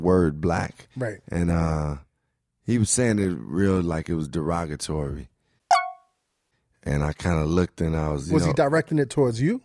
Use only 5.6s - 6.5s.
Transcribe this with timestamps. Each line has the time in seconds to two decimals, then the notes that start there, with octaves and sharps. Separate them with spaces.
5.71 F5 F#5 C#6